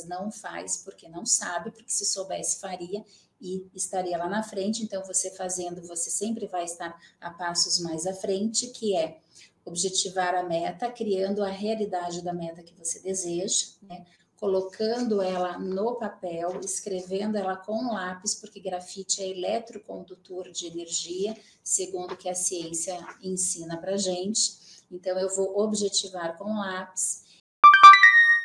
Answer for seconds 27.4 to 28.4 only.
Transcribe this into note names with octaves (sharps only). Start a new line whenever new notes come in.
D6
G6
D6
B6
A#6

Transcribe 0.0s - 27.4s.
não faz porque não sabe, porque se soubesse faria e estaria lá na frente. Então, você fazendo, você sempre vai estar a passos mais à frente, que é objetivar a meta, criando a realidade da meta que você deseja, né? colocando ela no papel, escrevendo ela com lápis, porque grafite é eletrocondutor de energia, segundo o que a ciência ensina para gente. Então, eu vou objetivar com lápis,